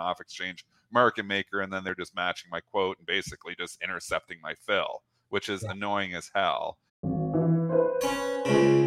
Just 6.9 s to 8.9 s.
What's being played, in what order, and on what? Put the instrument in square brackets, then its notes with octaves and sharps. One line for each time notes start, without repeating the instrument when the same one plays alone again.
[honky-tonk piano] G#1
E3
B4 C5
[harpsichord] C#4 C#5
C#2 C#3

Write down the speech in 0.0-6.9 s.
off exchange market maker and then they're just matching my quote and basically just intercepting my fill, which is yeah. annoying as hell.